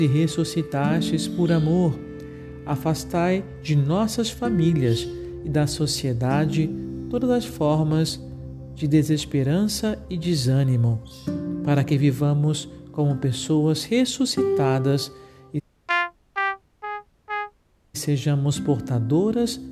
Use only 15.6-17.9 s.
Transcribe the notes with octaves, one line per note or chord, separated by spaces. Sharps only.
F4
G4
G#4
G#4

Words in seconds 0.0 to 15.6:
e ressuscitastes por amor, afastai de nossas famílias e da sociedade todas as formas de desesperança e desânimo, para que vivamos como pessoas ressuscitadas e